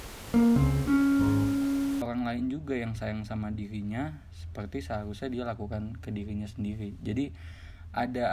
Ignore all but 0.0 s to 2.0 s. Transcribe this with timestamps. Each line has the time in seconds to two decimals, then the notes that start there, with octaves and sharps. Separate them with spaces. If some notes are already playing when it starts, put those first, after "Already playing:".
0.34 A#3
0.56 C#2 C#3 C4
0.87 C#4
1.19 G#1 G#2